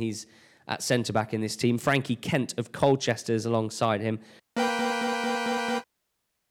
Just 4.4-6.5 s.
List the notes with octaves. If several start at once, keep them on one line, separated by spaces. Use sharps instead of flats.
A#3 B4 G5